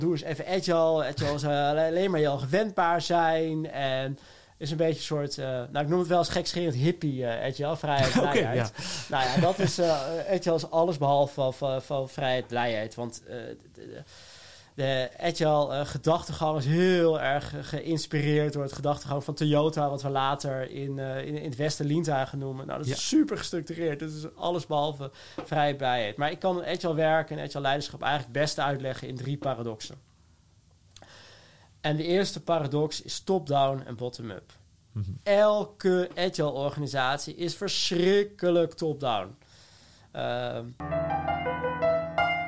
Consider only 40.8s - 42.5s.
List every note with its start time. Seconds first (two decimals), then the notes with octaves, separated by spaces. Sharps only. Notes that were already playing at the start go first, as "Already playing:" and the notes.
Already playing: E2 D3
40.91 E5
41.10 G5
41.28 F5
41.46 B4
41.64 B4
41.82 E5
42.18 F5